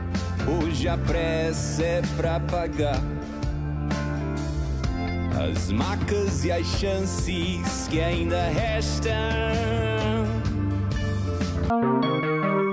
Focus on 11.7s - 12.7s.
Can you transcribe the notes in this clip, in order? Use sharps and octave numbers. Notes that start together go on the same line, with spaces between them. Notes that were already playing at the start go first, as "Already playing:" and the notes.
Already playing: A#3
C3
D#3 C#6
D#3
G3